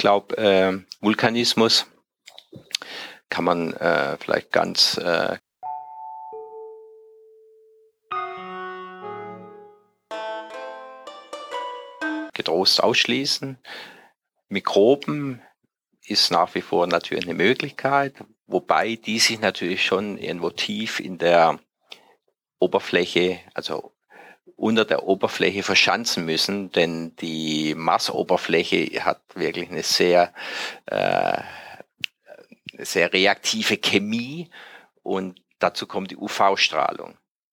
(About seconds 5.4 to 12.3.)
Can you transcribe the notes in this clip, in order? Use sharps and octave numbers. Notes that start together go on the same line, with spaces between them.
F#5 A5
A4
F#4 F5 D#6
F#3
A2 G#4
E3 A3
A3 C4
D5
D5
B4 C#5 B5
A3 D#4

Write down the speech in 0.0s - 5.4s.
glaube, äh, Vulkanismus kann man äh, vielleicht ganz äh,